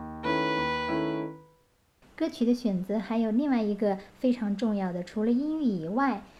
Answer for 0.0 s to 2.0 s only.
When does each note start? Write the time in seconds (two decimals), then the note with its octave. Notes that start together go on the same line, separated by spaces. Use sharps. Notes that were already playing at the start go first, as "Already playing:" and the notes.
Already playing: D#2
0.24 D#3 A3 C#4 E4 B4
0.57 D#2
0.89 D#3 A3 C#4 E4